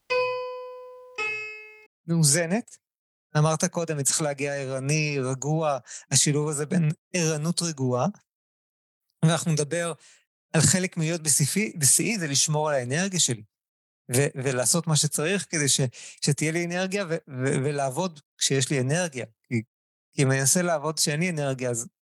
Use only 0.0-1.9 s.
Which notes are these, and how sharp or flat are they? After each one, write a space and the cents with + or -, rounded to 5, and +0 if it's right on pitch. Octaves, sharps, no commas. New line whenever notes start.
B4 +30
A4 -45